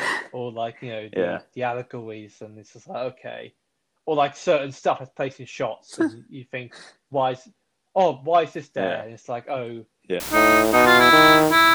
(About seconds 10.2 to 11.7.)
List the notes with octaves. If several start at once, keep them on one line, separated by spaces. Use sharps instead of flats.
A2 D#4
B2 D#4
F4
E4
D#3
E4